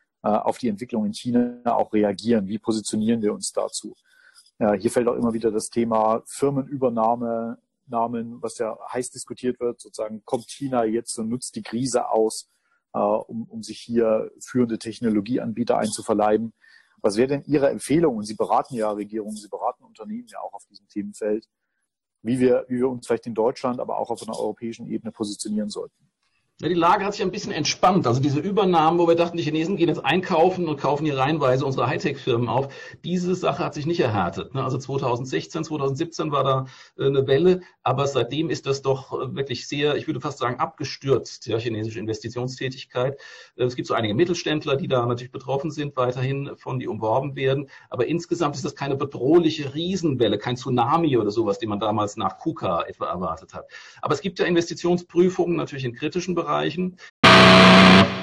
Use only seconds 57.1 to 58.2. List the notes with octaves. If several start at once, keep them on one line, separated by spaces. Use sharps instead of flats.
B1 F#2